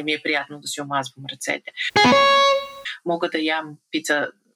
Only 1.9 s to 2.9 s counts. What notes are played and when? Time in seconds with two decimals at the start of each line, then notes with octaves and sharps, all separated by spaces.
1.97 G#4
2.04 B3
2.12 C#5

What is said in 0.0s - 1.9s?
Не ми е приятно да си омазвам ръцете.